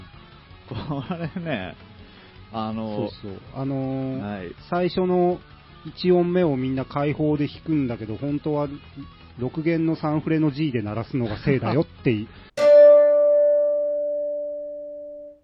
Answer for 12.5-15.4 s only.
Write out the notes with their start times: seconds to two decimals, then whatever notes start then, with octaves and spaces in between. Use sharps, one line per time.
12.57 D4 D5